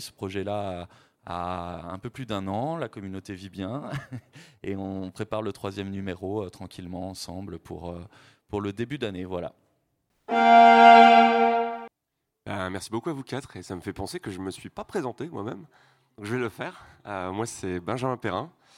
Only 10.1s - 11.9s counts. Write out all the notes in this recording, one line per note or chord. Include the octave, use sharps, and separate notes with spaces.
A#3 F5 G5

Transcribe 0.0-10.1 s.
ce projet-là a un peu plus d'un an. La communauté vit bien et on prépare le troisième numéro tranquillement ensemble pour, pour le début d'année. Voilà.